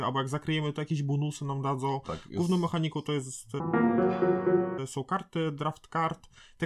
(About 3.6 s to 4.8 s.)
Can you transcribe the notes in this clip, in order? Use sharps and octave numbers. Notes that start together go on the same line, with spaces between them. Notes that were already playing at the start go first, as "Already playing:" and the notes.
Already playing: E3
A#3
F#3
F#3
F#3